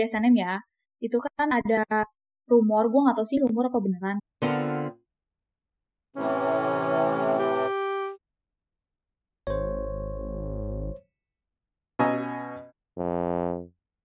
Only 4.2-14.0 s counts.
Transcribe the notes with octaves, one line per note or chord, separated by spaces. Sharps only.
D3 B3 C4 F4 A4 A#4
A2 C3 E3 C#4
G4
G#1 C5 C#5
B2 C#4 D#5 G#5 A#5 E6
F2